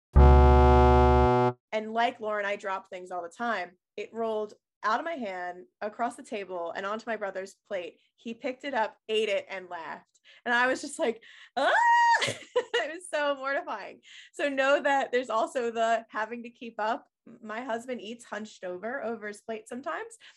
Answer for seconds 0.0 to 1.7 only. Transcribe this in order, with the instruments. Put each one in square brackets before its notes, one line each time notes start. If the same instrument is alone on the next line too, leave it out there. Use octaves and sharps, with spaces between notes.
[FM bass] C#2 [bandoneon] B2